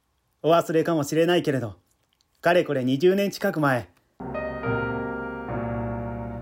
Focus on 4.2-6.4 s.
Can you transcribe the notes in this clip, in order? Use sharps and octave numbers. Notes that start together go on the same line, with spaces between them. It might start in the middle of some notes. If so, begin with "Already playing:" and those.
Already playing: C#2 C3 F#3 A#3
D#5
C#2 C3 F#3 A#3 A#4
C2 A#2 F#3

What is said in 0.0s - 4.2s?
お忘れかもしれないけれど、かれこれ20年近く前、